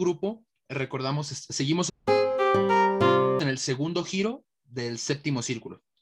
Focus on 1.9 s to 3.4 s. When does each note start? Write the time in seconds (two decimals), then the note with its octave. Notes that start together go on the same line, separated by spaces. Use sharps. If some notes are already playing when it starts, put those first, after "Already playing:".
2.08 C4 G#4
2.39 G4
2.54 G3
2.69 A#4
3.01 C3 F4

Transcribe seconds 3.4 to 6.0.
en el segundo giro del séptimo círculo.